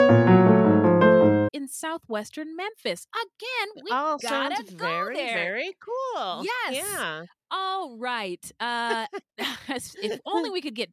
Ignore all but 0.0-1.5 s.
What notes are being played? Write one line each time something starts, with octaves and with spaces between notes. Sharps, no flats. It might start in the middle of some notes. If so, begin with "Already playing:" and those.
Already playing: B3 C#5
A#2
F#3
A3
G#2
F3
A3 C5
G#2